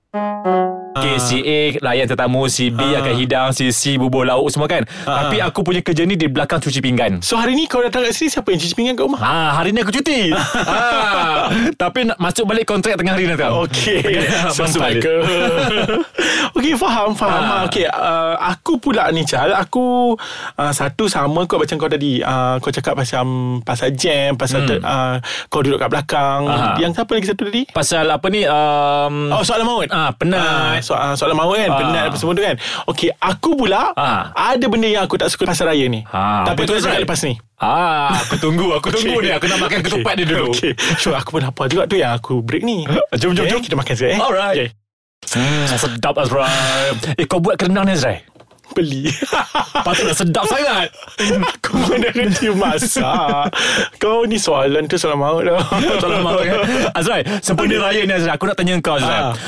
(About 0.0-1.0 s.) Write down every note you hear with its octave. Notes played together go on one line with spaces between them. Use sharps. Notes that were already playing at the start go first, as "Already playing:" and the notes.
G#3
F#3